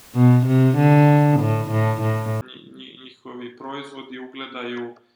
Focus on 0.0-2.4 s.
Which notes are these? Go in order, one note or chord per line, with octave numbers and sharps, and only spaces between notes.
B2
C3
D3
A2
A2
A2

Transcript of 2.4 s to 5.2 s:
njihovi proizvodi ugledaju